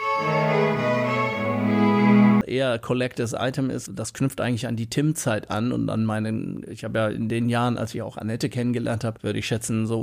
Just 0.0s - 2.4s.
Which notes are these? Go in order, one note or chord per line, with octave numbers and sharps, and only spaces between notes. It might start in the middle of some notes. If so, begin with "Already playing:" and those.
Already playing: A4 C#5
D#3 A3
G#4 B4
B2 A3 B4 D#5
A4 C#5
A2 G#3 B3
E4 G#4
B2 G#3 B3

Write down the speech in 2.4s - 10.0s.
eher Collectors Item ist, das knüpft eigentlich an die Tim-Zeit an und an meinen, ich habe ja in den Jahren, als ich auch Annette kennengelernt habe, würde ich schätzen, so